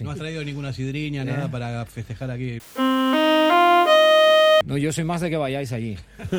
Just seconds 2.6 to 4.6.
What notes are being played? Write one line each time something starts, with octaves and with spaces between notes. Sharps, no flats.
C4
D#4
F4
D#5